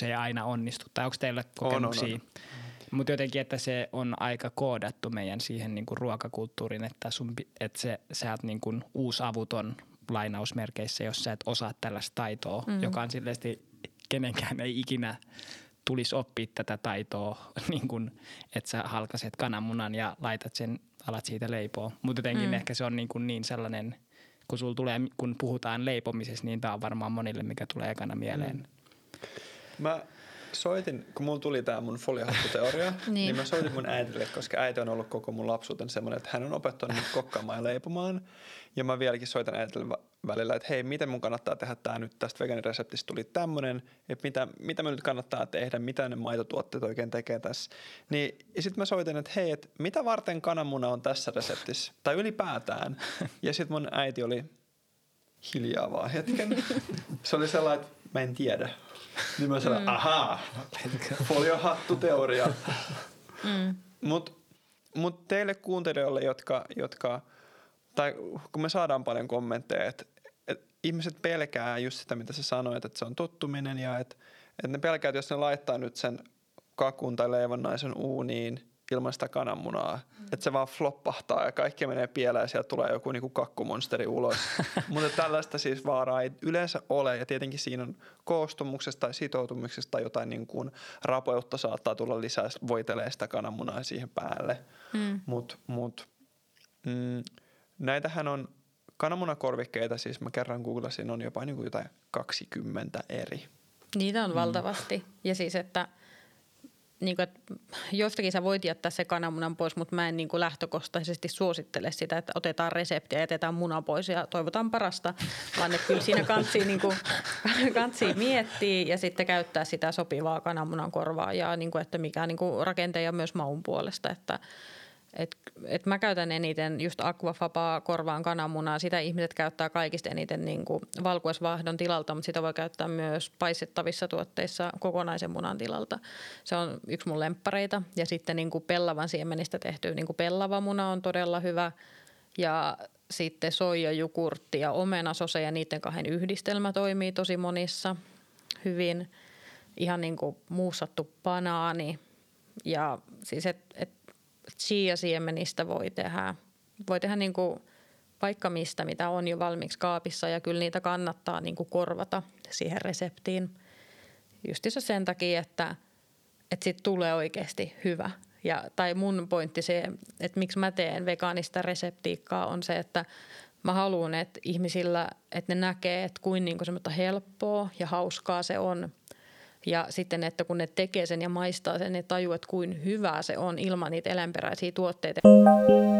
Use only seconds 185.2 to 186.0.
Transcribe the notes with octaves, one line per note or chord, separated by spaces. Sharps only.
G#3 C5 D#5
D#5 G5
G#3